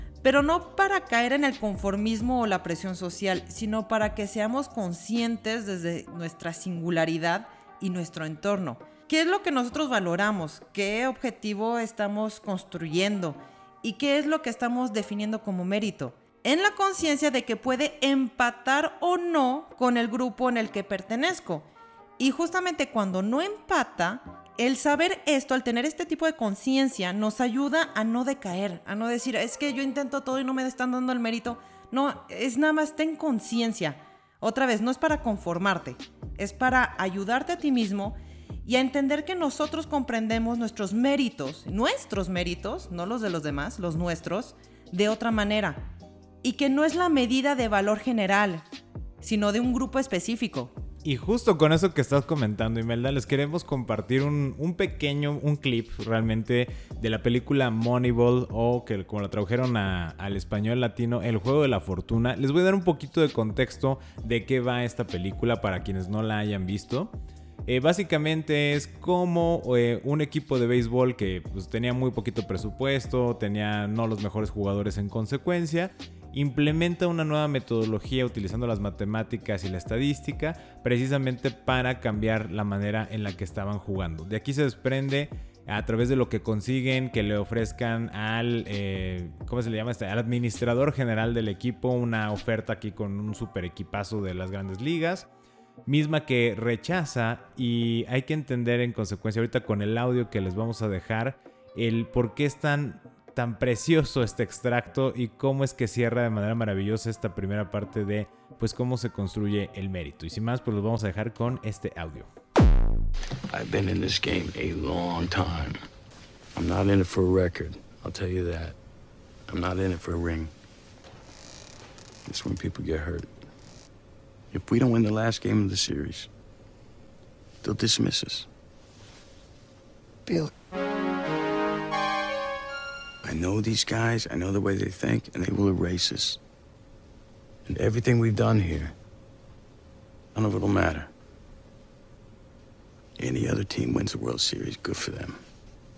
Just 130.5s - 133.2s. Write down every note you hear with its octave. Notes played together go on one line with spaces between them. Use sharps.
F#3 G#3 C#4
D#3 G#3 D#4
D5 G5 G#5 C6 C#6
C#5
F6